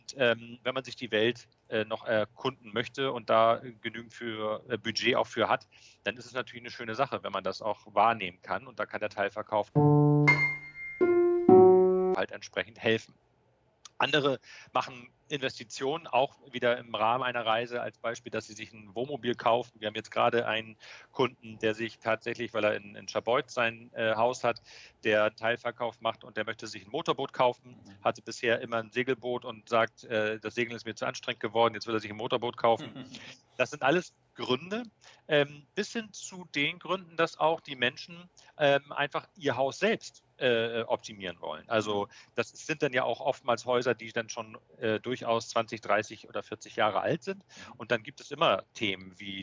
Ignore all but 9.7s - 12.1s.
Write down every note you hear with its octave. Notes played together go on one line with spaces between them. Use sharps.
D3
C7
F4
F#3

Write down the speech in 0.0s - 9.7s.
ähm, wenn man sich die Welt äh, noch erkunden möchte und da genügend für äh, Budget auch für hat, dann ist es natürlich eine schöne Sache, wenn man das auch wahrnehmen kann. Und da kann der Teilverkauf